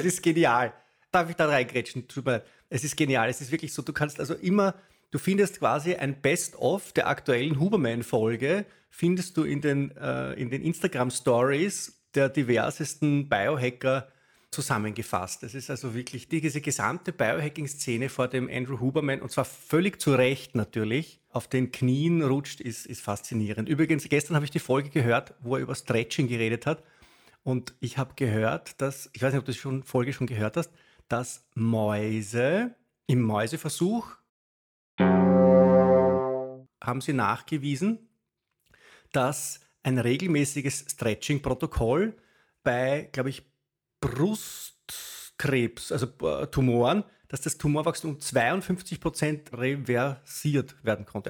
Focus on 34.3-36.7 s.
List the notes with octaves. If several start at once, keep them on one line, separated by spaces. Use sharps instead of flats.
F#2 C3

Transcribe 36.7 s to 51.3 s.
haben sie nachgewiesen, dass ein regelmäßiges Stretching-Protokoll bei, glaube ich, Brust Krebs, also äh, Tumoren, dass das Tumorwachstum um 52 Prozent reversiert werden konnte.